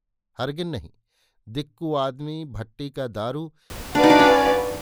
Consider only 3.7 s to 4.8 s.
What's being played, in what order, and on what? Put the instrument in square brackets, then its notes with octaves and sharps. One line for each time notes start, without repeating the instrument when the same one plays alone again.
[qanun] D4 [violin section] F#4 B4 D5 F5
[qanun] D#4
D4
C#4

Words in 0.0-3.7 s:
हरगिन नहीं, दिक्कू आदमी, भट्टी का दारू,